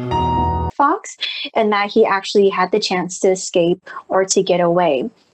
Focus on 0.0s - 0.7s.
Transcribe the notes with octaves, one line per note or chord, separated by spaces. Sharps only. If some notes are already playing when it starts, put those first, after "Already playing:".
Already playing: B2
E2 A#5
E2